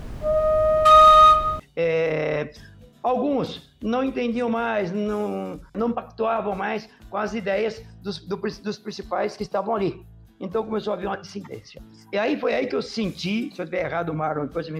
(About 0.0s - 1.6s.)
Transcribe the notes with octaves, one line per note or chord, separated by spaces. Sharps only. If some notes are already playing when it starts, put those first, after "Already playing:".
D#5
D#6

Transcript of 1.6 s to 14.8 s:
é, alguns não entendiam mais, não, não pactuavam mais com as ideias dos, do, dos principais que estavam ali. Então começou a haver uma dissidência. E aí foi aí que eu senti, se eu estiver errado, Marlon, depois você me